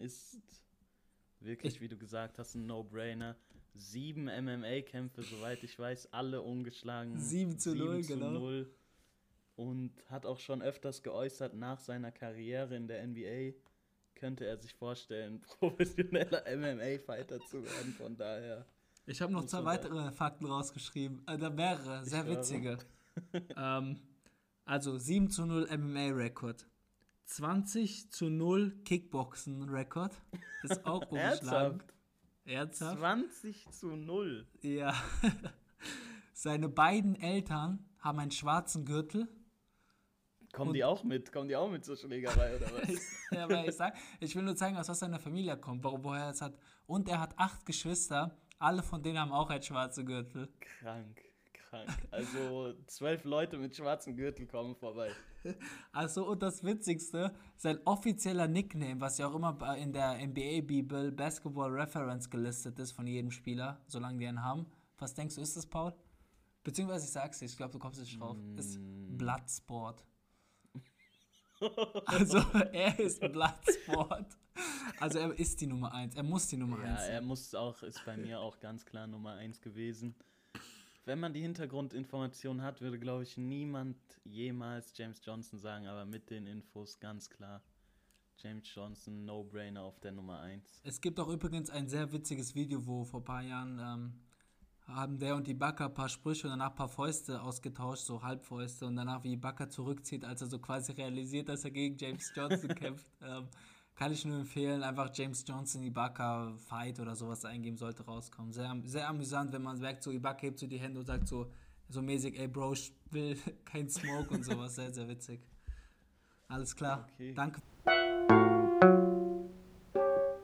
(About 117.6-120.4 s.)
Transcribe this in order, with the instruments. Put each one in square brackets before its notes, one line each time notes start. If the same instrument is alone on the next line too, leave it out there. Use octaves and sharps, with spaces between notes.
[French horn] F4 [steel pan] E5 F#5
[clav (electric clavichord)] A2 [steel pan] F#4 F5 C#6
[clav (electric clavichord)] F#3
[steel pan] G4 [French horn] C#5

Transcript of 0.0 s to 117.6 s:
ist wirklich, Ich- wie du gesagt hast, ein No-Brainer. Sieben MMA-Kämpfe, soweit ich weiß, alle ungeschlagen. Sieben zu null, genau. null. Und hat auch schon öfters geäußert, nach seiner Karriere in der NBA könnte er sich vorstellen, professioneller MMA-Fighter zu werden. Von daher, Ich habe noch zwei weitere Fakten rausgeschrieben. Äh, mehrere, sehr witzige. ähm, also 7 zu 0 MMA-Rekord. 20 zu 0 Kickboxen-Rekord. Ist auch umgeschlagen. ernsthaft? Ernsthaft? 20 zu 0. Ja. Seine beiden Eltern haben einen schwarzen Gürtel. Kommen Und- die auch mit? Kommen die auch mit zur Schlägerei oder was? ja, aber ich, sag, ich will nur zeigen, aus was seiner Familie kommt, woher er es hat. Und er hat acht Geschwister. Alle von denen haben auch einen schwarzen Gürtel. Krank, krank. Also zwölf Leute mit schwarzem Gürtel kommen vorbei. Also, und das Witzigste, sein offizieller Nickname, was ja auch immer in der NBA-Bibel Basketball Reference gelistet ist von jedem Spieler, solange die einen haben. Was denkst du, ist das, Paul? Beziehungsweise, ich sag's dir, ich glaube, du kommst nicht drauf. Ist Bloodsport. Also, er ist Bloodsport. Also, er ist die Nummer 1. Er muss die Nummer 1 Ja, sein. er muss auch, ist bei mir auch ganz klar Nummer eins gewesen. Wenn man die Hintergrundinformationen hat, würde, glaube ich, niemand jemals James Johnson sagen, aber mit den Infos ganz klar. James Johnson, No-Brainer auf der Nummer eins. Es gibt auch übrigens ein sehr witziges Video, wo vor ein paar Jahren ähm, haben der und Ibaka ein paar Sprüche und danach ein paar Fäuste ausgetauscht, so Halbfäuste und danach wie Ibaka zurückzieht, als er so quasi realisiert, dass er gegen James Johnson kämpft. Ähm, kann ich nur empfehlen, einfach James Johnson, Ibaka Fight oder sowas eingeben, sollte rauskommen. Sehr, sehr amüsant, wenn man merkt, so Ibaka hebt so die Hände und sagt so, so mäßig, ey Bro, ich will kein Smoke und sowas. Sehr, sehr witzig. Alles klar. Okay. Danke